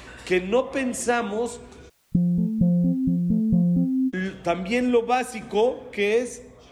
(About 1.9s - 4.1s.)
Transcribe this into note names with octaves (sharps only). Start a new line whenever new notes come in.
F3
A3
F3
C4
F3
A3
F3
C4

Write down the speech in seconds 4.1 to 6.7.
también lo básico que es